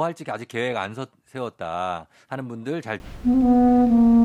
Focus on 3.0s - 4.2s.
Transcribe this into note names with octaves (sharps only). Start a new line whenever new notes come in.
B3
C4
B3
A#3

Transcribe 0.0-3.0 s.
할지 아직 계획 안 서- 세웠다 하는 분들 잘